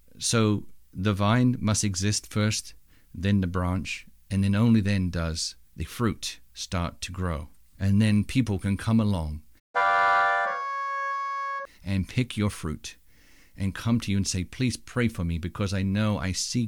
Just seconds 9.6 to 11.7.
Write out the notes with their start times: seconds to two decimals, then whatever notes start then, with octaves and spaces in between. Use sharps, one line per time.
9.75 B4 D5 F5 G5
10.46 C#5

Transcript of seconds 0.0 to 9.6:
So the vine must exist first, then the branch, and then only then does the fruit start to grow. And then people can come along